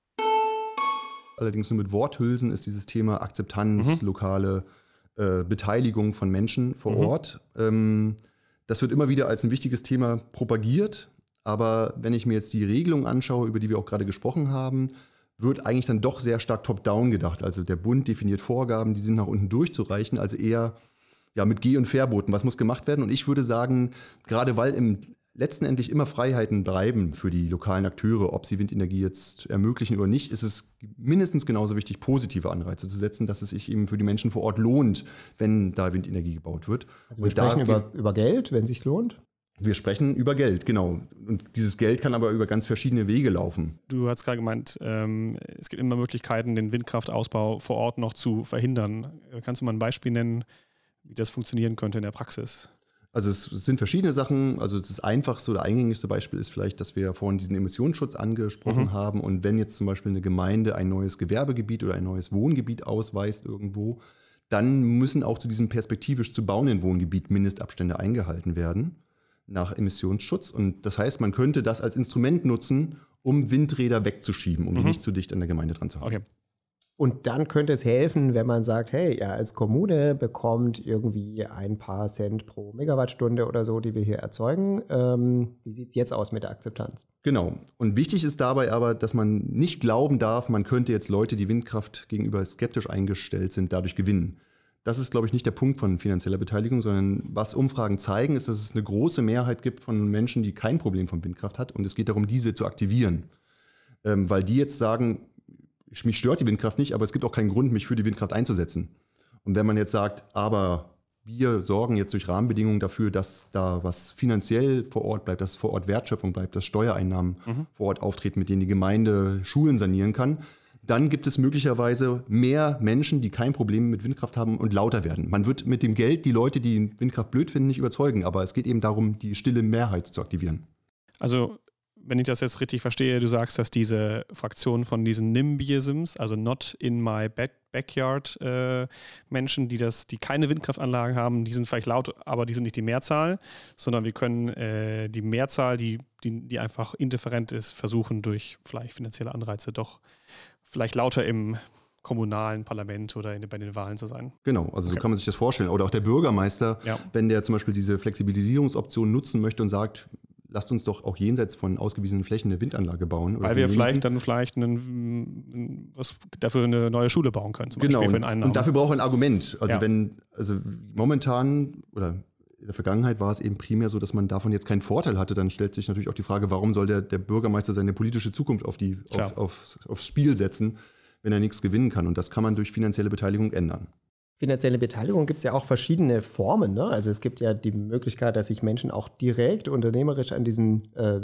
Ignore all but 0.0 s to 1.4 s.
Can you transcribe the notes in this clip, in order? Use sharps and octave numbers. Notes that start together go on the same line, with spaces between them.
A4
C#6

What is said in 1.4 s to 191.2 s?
allerdings nur mit Worthülsen, ist dieses Thema Akzeptanz, mhm. lokale äh, Beteiligung von Menschen vor mhm. Ort. Ähm, das wird immer wieder als ein wichtiges Thema propagiert. Aber wenn ich mir jetzt die Regelung anschaue, über die wir auch gerade gesprochen haben, wird eigentlich dann doch sehr stark top-down gedacht. Also der Bund definiert Vorgaben, die sind nach unten durchzureichen, also eher ja, mit Geh- und Verboten. Was muss gemacht werden? Und ich würde sagen, gerade weil im letztendlich immer Freiheiten bleiben für die lokalen Akteure, ob sie Windenergie jetzt ermöglichen oder nicht, ist es mindestens genauso wichtig, positive Anreize zu setzen, dass es sich eben für die Menschen vor Ort lohnt, wenn da Windenergie gebaut wird. Also wir sprechen über, über Geld, wenn es sich lohnt? Wir sprechen über Geld, genau. Und dieses Geld kann aber über ganz verschiedene Wege laufen. Du hast gerade gemeint, ähm, es gibt immer Möglichkeiten, den Windkraftausbau vor Ort noch zu verhindern. Kannst du mal ein Beispiel nennen, wie das funktionieren könnte in der Praxis? Also es sind verschiedene Sachen. Also das einfachste oder eingängigste Beispiel ist vielleicht, dass wir vorhin diesen Emissionsschutz angesprochen mhm. haben. Und wenn jetzt zum Beispiel eine Gemeinde ein neues Gewerbegebiet oder ein neues Wohngebiet ausweist irgendwo, dann müssen auch zu diesem perspektivisch zu bauenden Wohngebiet Mindestabstände eingehalten werden nach Emissionsschutz. Und das heißt, man könnte das als Instrument nutzen, um Windräder wegzuschieben, um mhm. die nicht zu dicht an der Gemeinde dran zu haben. Okay. Und dann könnte es helfen, wenn man sagt, hey, ja, als Kommune bekommt irgendwie ein paar Cent pro Megawattstunde oder so, die wir hier erzeugen. Ähm, wie sieht es jetzt aus mit der Akzeptanz? Genau. Und wichtig ist dabei aber, dass man nicht glauben darf, man könnte jetzt Leute, die Windkraft gegenüber skeptisch eingestellt sind, dadurch gewinnen. Das ist, glaube ich, nicht der Punkt von finanzieller Beteiligung, sondern was Umfragen zeigen, ist, dass es eine große Mehrheit gibt von Menschen, die kein Problem von Windkraft hat. Und es geht darum, diese zu aktivieren. Ähm, weil die jetzt sagen, mich stört die Windkraft nicht, aber es gibt auch keinen Grund, mich für die Windkraft einzusetzen. Und wenn man jetzt sagt, aber wir sorgen jetzt durch Rahmenbedingungen dafür, dass da was finanziell vor Ort bleibt, dass vor Ort Wertschöpfung bleibt, dass Steuereinnahmen mhm. vor Ort auftreten, mit denen die Gemeinde Schulen sanieren kann. Dann gibt es möglicherweise mehr Menschen, die kein Problem mit Windkraft haben und lauter werden. Man wird mit dem Geld die Leute, die Windkraft blöd finden, nicht überzeugen, aber es geht eben darum, die stille Mehrheit zu aktivieren. Also wenn ich das jetzt richtig verstehe, du sagst, dass diese Fraktion von diesen NIMBYisms, also not in my backyard äh, Menschen, die das, die keine Windkraftanlagen haben, die sind vielleicht laut, aber die sind nicht die Mehrzahl, sondern wir können äh, die Mehrzahl, die, die, die einfach indifferent ist, versuchen durch vielleicht finanzielle Anreize doch vielleicht lauter im kommunalen Parlament oder in, bei den Wahlen zu sein. Genau, also okay. so kann man sich das vorstellen. Oder auch der Bürgermeister, ja. wenn der zum Beispiel diese Flexibilisierungsoption nutzen möchte und sagt, lasst uns doch auch jenseits von ausgewiesenen Flächen eine Windanlage bauen. Weil wir vielleicht dann vielleicht einen, was dafür eine neue Schule bauen können, zum genau, Beispiel für einen Und dafür braucht man ein Argument. Also ja. wenn, also momentan oder in der Vergangenheit war es eben primär so, dass man davon jetzt keinen Vorteil hatte. Dann stellt sich natürlich auch die Frage, warum soll der, der Bürgermeister seine politische Zukunft auf die, auf, auf, aufs Spiel setzen, wenn er nichts gewinnen kann. Und das kann man durch finanzielle Beteiligung ändern finanzielle Beteiligung gibt es ja auch verschiedene Formen. Ne? Also es gibt ja die Möglichkeit, dass sich Menschen auch direkt unternehmerisch an diesen äh,